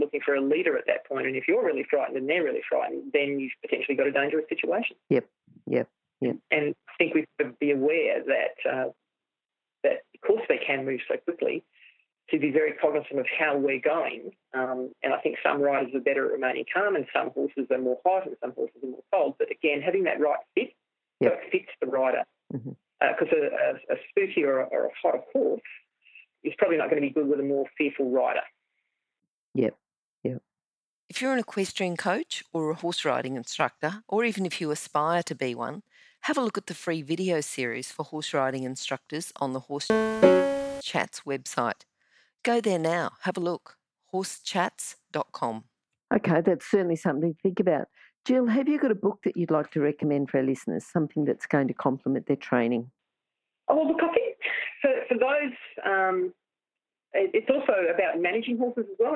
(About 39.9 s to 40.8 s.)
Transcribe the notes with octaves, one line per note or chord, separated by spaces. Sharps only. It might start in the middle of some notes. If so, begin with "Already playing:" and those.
Already playing: A3
F#3 C#4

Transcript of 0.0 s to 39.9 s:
looking for a leader at that point. And if you're really frightened and they're really frightened, then you've potentially got a dangerous situation. Yep. Yep. Yep. And I think we've got to be aware that uh, that because they can move so quickly, to be very cognizant of how we're going. Um, and I think some riders are better at remaining calm, and some horses are more hot, and some horses are more cold. But again, having that right fit, Yep. so it fits the rider. Mm-hmm. Uh, because a, a, a spooky or a, or a hot horse is probably not going to be good with a more fearful rider. Yep. Yep. If you're an equestrian coach or a horse riding instructor, or even if you aspire to be one, have a look at the free video series for horse riding instructors on the Horse